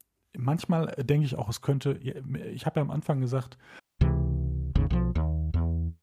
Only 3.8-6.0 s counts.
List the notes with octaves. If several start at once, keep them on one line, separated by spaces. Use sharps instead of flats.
C#2 C3 E3
G#1 D#2 C#3
B1 F3
D#2
E2